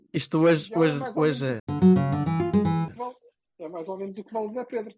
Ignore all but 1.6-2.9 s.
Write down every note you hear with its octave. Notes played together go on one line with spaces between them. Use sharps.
D3
F#3
C#3
D3
E3
F4
G#3
E3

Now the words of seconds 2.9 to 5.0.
o que vale- É mais ou menos o que vale dizer Pedro.